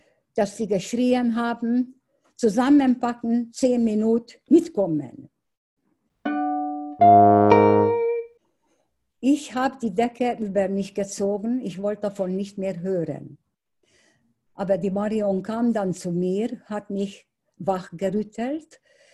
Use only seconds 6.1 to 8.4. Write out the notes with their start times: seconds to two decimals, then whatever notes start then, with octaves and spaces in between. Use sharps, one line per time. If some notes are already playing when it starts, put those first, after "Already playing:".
6.25 D4 F#5
7.01 G#2 F5
7.52 A#4